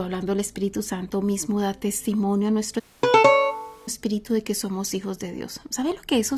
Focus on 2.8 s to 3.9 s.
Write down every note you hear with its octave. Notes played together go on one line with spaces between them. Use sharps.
B4
A4
C#5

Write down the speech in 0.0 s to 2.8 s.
hablando del Espíritu Santo mismo, da testimonio a nuestro